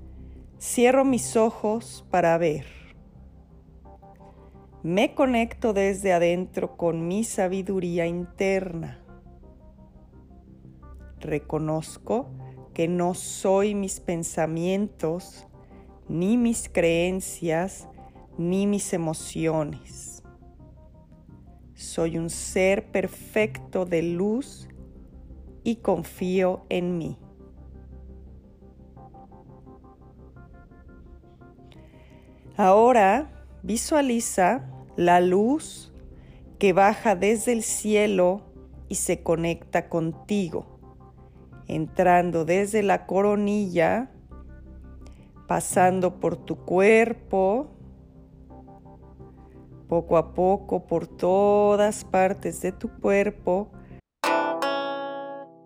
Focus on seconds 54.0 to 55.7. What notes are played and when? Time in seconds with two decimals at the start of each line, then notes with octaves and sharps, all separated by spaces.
54.24 C3 E3 A3 D4
54.62 C#4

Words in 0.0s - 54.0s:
cierro mis ojos para ver. Me conecto desde adentro con mi sabiduría interna. Reconozco que no soy mis pensamientos, ni mis creencias, ni mis emociones. Soy un ser perfecto de luz y confío en mí. Ahora visualiza la luz que baja desde el cielo y se conecta contigo entrando desde la coronilla, pasando por tu cuerpo, poco a poco por todas partes de tu cuerpo,